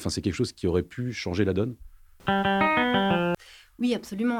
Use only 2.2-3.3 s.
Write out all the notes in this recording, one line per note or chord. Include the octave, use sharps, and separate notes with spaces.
G3
G3
D#4
B3
G3
F3